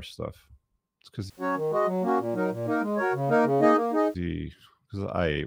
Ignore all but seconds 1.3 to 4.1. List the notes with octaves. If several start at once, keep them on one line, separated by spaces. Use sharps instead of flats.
F#3 C#4 F#4 C#5
D#3
G#3 F#4 D#5
F#3
A#3 C#4 F#4
A#2
F#3 D#4 A#4
A#2
A#3 D#4 A#4
G#3
F#4 A#4 C#5
C#3
A#3 D#4 A#4
C#3
A#3 D#4 G#4 D#5
A#3
D#4 G#4 D#5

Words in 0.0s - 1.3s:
stuff. It's because